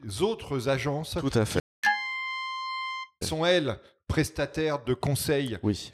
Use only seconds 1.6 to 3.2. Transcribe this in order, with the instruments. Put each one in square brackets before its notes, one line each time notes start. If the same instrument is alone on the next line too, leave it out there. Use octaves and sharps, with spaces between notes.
[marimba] G#5 G#6 A6 [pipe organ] C6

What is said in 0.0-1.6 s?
autres agences Tout à fait.